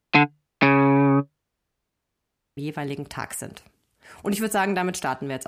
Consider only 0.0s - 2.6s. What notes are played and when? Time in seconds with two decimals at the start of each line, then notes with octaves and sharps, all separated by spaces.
0.15 D3
0.63 C#3